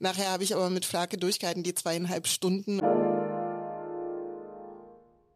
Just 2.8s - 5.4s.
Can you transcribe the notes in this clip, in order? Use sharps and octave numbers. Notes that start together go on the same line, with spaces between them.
D#3 G#3 A#3 F4 A4 D5